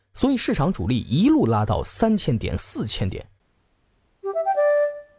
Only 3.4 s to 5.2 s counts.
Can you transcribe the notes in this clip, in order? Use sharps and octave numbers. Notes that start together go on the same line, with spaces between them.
G4
E5
G5
D5